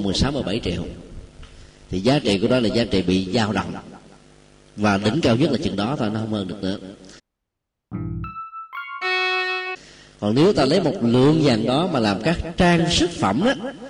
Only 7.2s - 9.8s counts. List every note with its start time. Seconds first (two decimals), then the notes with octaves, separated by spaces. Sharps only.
7.92 A#1 G2 E3
8.24 E6
8.73 C6 C#6 F6
9.02 F#4 E6 C#7